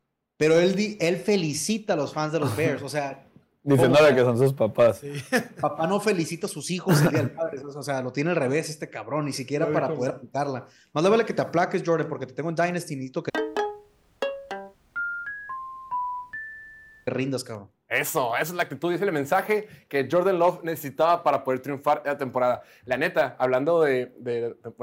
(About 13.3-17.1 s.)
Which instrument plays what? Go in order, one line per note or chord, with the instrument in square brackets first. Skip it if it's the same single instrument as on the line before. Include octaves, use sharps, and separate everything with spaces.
[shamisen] D#4 A4
G#4 G#5
C#5
G3
[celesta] F6
G#6
C6
B5
A6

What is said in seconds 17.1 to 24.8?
rindas, cabrón. Eso, esa es la actitud, dice el mensaje que Jordan Love necesitaba para poder triunfar en la temporada. La neta, hablando de, de, de- a